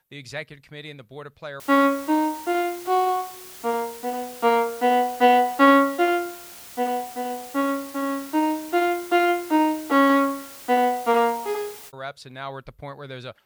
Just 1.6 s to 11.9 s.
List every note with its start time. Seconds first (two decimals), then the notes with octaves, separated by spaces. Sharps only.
1.68 C#4
2.08 D#4
2.47 F4
2.86 F#4
3.64 A#3
4.03 B3
4.42 A#3
4.82 B3
5.21 B3
5.59 C#4
5.99 F4
6.77 B3
7.16 B3
7.55 C#4
7.94 C#4
8.33 D#4
8.73 F4
9.11 F4
9.51 D#4
9.90 C#4
10.68 B3
11.07 A#3
11.46 G#4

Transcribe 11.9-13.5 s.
reps. And now we're at the point where there's a